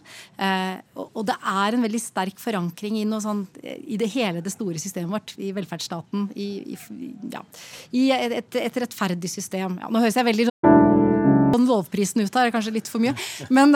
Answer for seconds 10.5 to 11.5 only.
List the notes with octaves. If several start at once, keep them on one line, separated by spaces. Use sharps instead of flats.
E1 D2 D3 F#3 D4 E4
C#2 C#3 F#3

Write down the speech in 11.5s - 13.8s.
sånn lovprisen ut her, kanskje litt for mye. Men,